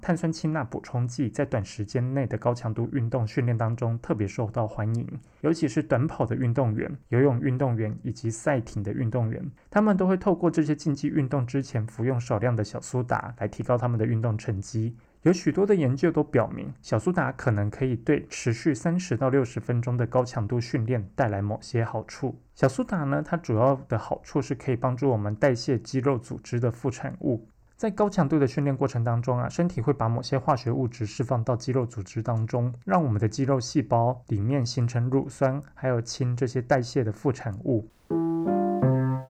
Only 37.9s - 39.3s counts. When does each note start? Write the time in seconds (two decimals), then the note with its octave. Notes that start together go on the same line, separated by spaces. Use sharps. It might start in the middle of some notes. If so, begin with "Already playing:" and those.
38.10 E3
38.45 G3 D4 F4
38.82 C3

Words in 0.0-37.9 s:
碳酸氢钠补充剂在短时间内的高强度运动训练当中特别受到欢迎，尤其是短跑的运动员、游泳运动员以及赛艇的运动员，他们都会透过这些竞技运动之前服用少量的小苏打来提高他们的运动成绩。有许多的研究都表明，小苏打可能可以对持续三十到六十分钟的高强度训练带来某些好处。小苏打呢，它主要的好处是可以帮助我们代谢肌肉组织的副产物。在高强度的训练过程当中啊，身体会把某些化学物质释放到肌肉组织当中，让我们的肌肉细胞里面形成乳酸还有氢这些代谢的副产物。